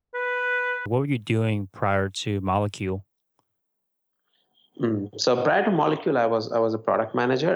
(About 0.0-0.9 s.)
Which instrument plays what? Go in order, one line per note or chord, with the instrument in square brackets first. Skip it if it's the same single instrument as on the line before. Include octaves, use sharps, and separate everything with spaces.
[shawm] B4